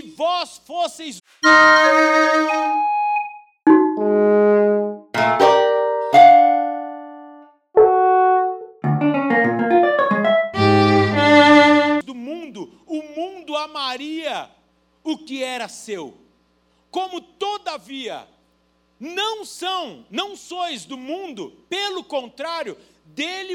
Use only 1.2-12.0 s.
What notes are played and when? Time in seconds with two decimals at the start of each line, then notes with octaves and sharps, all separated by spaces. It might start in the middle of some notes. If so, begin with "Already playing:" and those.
1.43 D#4 C6 F6 A#6
1.84 C#5
2.49 G#5
3.67 D#4 F#4
3.99 G#3
5.14 A#2 A3
5.40 G4 A#4 C5 D5
6.13 D4 F5 F#5
7.77 F#4 A4
8.84 D2
9.01 D4
9.14 C#4
9.30 A#3
9.44 A#2
9.59 A#3
9.71 F4
9.83 D5
9.99 C#5
10.11 G#3
10.25 E5
10.55 G#2 G4
11.15 D4